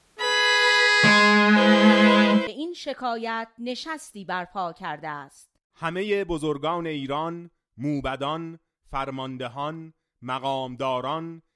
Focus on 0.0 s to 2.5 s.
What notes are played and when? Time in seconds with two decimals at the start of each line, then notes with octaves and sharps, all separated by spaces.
0.19 G#4 B4 B5
1.05 G#3
1.54 E4 B4 C5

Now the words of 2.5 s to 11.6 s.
این شکایت نشستی برپا کرده است. همه بزرگان ایران موبدان فرماندهان مقامداران